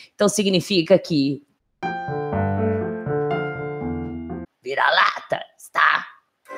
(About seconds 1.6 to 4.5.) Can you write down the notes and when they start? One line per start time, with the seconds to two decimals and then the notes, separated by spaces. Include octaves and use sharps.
1.83 F3 G5
2.08 D3
2.32 G2
2.57 A3
2.81 F3
3.06 D3
3.31 F3 F5
3.55 D3
3.81 E2
4.06 E2
4.30 F3